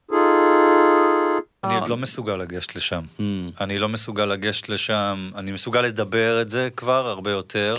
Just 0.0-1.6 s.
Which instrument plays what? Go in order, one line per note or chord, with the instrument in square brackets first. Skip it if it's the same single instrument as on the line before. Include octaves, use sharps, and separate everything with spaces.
[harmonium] D#4 F4 G#4 A4